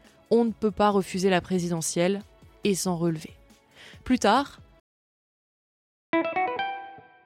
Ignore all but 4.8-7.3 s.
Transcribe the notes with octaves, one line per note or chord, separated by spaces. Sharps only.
E4
E5
F#4
B4
G5